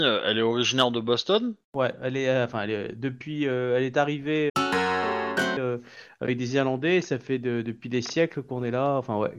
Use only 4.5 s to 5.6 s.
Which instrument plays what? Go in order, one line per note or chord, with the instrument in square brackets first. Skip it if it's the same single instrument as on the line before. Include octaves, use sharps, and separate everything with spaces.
[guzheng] C#4 F#4 A4 [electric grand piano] E6
[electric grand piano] F#2 [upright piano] A#4 [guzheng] G#5
[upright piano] A3 G4
[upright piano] F#3 C4 [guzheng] A3 F#5 C6 [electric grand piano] F#6 G6